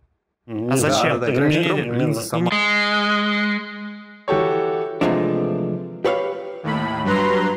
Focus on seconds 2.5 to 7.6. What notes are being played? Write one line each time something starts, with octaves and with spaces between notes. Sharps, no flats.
G#3
E3 F#4 G4 A4 C#5
C3 E3 F3 G#3 A3 D4
G4 B4 C#5 E5 F5
D#2 A2 B5
G2 F#3 B4 A#5 C6